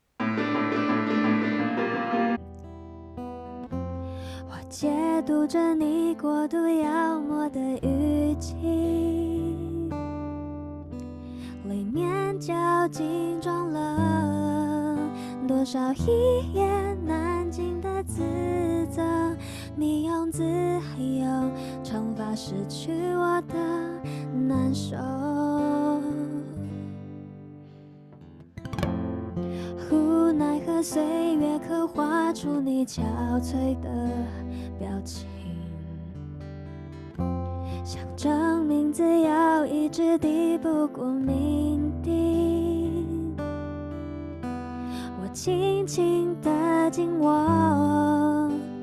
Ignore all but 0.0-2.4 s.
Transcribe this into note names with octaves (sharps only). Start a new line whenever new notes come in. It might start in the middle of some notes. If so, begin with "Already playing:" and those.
A2
A3 D4
A2
A3 D4
A2
A3 D4
A2
A3 D4
A#2
G3 A#3 F4
A#2
G3 A#3 F4